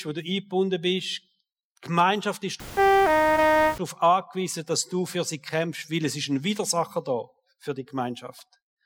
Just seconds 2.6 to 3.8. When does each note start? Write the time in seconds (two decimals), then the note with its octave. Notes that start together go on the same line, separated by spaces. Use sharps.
2.77 G4
3.07 D#4
3.37 D#4